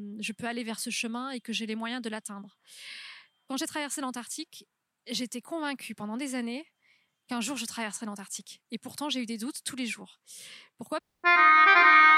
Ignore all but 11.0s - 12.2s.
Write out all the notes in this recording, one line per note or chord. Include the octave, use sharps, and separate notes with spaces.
F4
D#4
G4
F4
D#4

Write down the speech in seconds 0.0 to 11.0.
je peux aller vers ce chemin et que j'ai les moyens de l'atteindre. Quand j'ai traversé l'Antarctique, j'étais convaincue pendant des années qu'un jour je traverserai l'Antarctique. Et pourtant, j'ai eu des doutes tous les jours. Pourquoi?